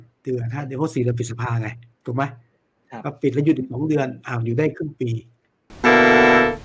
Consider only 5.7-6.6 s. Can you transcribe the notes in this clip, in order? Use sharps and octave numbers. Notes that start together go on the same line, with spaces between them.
B2 D3 A#3 E4 A4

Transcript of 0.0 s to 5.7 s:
เดือนห้าเดือนเพราะสี่เดือนปิดสภาไงถูกไหมครับก็ปิดแล้วหยุดอีกสองเดือนอ่าวอยู่ได้ครึ่งปี